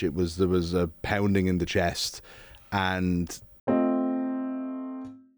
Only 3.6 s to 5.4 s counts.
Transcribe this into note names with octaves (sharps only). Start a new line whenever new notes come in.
A3 C4 F4 D#5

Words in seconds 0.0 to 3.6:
It was there was a pounding in the chest, and